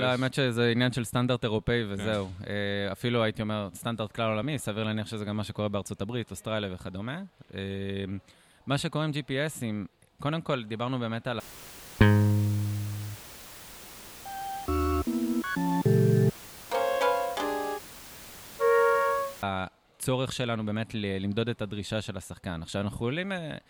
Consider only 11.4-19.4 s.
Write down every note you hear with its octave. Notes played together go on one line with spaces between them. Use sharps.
G#2
G5
D#2 D4 F#4 F5 C#6 E6
A#3 B3 E4
C#6 F#6 G#6
F3 C#4 A5
A#2 C#3 E3 G#3 G4 A4
A#3 C#4 C5 C#5
C#4 B4 F5
G#3 D4 G4 G#4
A#4 C#5